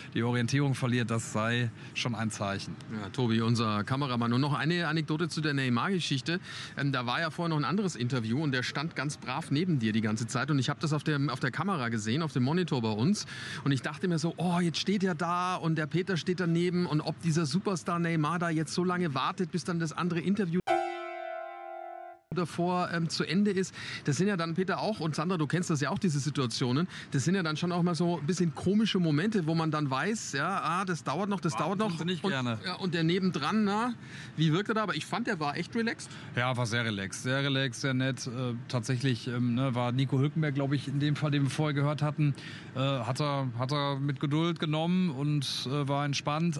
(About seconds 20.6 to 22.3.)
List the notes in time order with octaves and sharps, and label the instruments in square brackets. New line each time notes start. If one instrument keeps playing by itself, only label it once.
[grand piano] F4 E5 F#5 G5